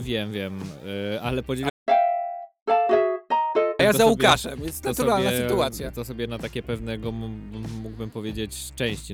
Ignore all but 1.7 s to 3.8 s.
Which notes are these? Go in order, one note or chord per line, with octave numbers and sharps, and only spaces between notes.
E5 F5 G5
A4 D5 F5 A5
F#4 G#4 E5
D#5 A#5
F4 A4 D#5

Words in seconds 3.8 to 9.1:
A ja to za sobie, Łukaszem, jest to naturalna sobie, sytuacja. To sobie na takie pewnego, mógłbym powiedzieć, części,